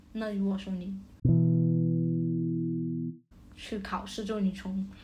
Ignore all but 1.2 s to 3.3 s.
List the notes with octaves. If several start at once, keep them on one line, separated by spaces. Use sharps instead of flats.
B2 E3